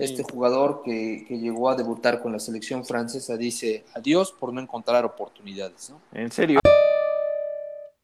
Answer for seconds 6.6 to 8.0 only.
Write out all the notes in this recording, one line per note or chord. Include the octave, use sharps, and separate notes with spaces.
D5 D#5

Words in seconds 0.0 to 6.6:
este jugador que, que llegó a debutar con la selección francesa dice adiós por no encontrar oportunidades, ¿no? ¿En serio?